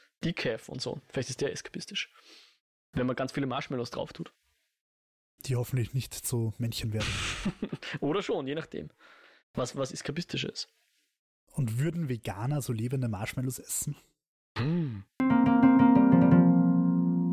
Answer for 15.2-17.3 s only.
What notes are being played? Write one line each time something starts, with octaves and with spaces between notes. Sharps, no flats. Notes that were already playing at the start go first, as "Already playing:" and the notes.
Already playing: C4
A#3
A#3
C4
A#3
G3
F3
G3
F3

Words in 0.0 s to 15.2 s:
Decaf und so. Vielleicht ist der eskapistisch. Wenn man ganz viele Marshmallows drauf tut. Die hoffentlich nicht zu Männchen werden. Oder schon, je nachdem. Was, was eskapistisch ist. Und würden Veganer so lebende Marshmallows essen? Hm.